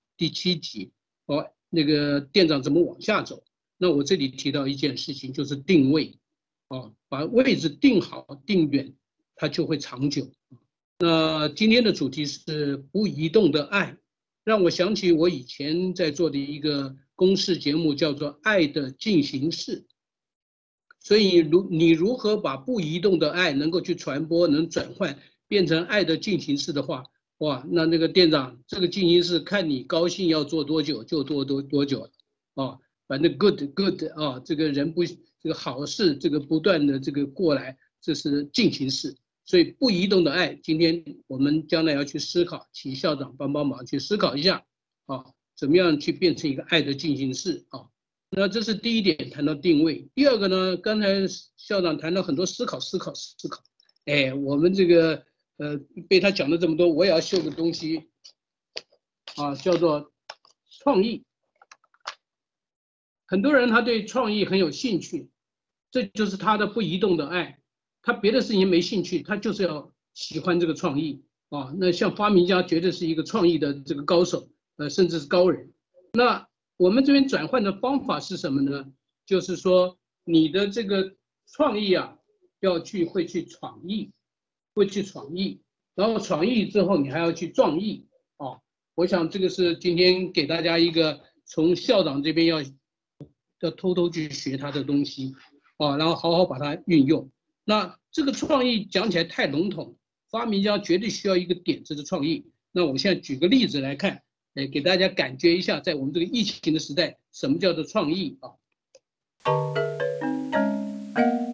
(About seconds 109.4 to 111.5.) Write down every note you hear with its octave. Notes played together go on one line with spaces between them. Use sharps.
D3 G4 B4 D#5 A5 C#6
G#4 A#4 E5
B4 C#5
C4 D#4
G#3 C#4 C#5 D#5 A#5
A#3 B3 A#4 D#5 F5 F#5